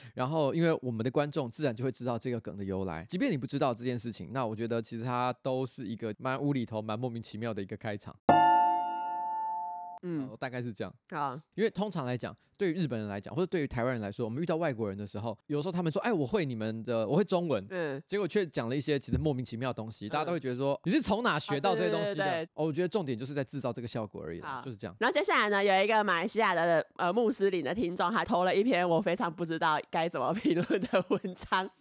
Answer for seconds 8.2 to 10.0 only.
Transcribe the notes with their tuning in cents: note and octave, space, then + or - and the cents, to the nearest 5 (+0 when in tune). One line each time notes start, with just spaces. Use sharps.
F5 +25 A5 +0